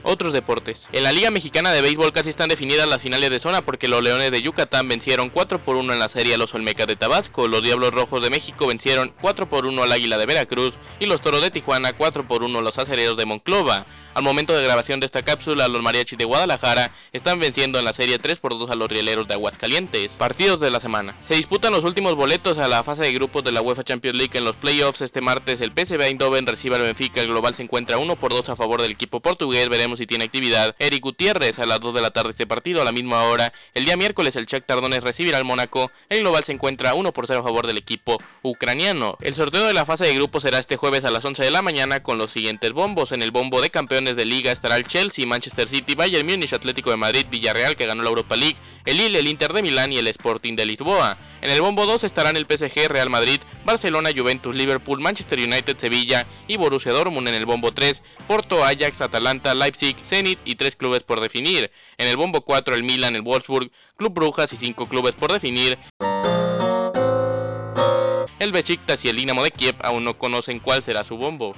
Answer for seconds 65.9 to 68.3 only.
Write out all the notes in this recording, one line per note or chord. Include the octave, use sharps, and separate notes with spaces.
G2 A#5
A#1 F3 G#3 F5
F#3 A#3
A1 C4 F#5
A#2 C4 C#4 A#4 D#5 C#6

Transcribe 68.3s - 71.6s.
El Besiktas y el Dinamo de Kiev aún no conocen cuál será su bombo.